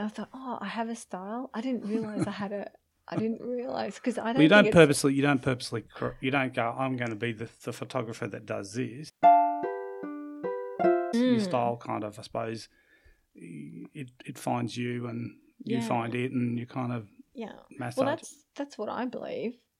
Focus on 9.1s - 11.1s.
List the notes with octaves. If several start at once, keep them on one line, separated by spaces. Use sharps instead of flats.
D4 F5 A5
G4 B4
D4
G4 B4
F5
F4 C5 E5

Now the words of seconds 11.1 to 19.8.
Your Mm. style, kind of, I suppose, it it finds you and you Yeah. find it, and you kind of Yeah. massage. Well, that's that's what I believe.